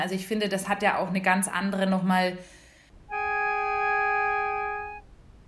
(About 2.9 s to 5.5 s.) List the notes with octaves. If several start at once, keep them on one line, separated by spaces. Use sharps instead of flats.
G#4 G5 G#5